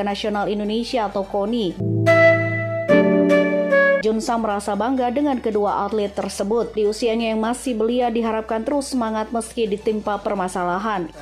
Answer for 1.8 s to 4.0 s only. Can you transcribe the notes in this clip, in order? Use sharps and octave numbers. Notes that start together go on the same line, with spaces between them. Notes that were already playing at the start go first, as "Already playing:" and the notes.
Already playing: A2 E3 G3
E5
F#3 A3 D4 G4 D5
D5
C#5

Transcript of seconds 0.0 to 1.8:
Nasional Indonesia atau KONI.